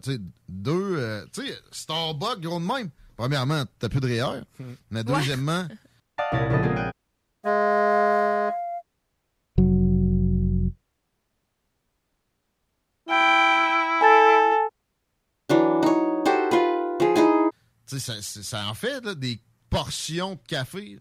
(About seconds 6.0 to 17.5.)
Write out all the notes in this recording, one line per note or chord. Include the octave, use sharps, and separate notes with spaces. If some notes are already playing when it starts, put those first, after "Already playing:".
D5 D#5 F5 F#5 A5
C2 A#2 E4 C#5 A5 A#6
A#1 C#3 B3 A4 D#5
G#3 A#3 C4 F4 G#4
G5 G#5 F#6 G#6 D#7
G#3 F5
F1 F#3
E4 G5
A4 G#5 A5 A6
E3 F#3 D4
D#4 C#5
F#4 G4 A4 C5
F4 B4
F3 G#4
D#4 E4 G#4 G#5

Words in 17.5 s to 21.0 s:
tu sais, ça, ça- ça en fait là, des portions de café.